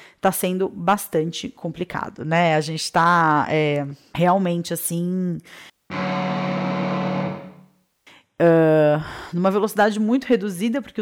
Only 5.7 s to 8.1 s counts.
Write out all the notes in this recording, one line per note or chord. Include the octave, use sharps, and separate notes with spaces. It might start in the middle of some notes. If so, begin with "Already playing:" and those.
F#2 D3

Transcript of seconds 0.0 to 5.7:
está sendo bastante complicado, né? A gente está é, realmente assim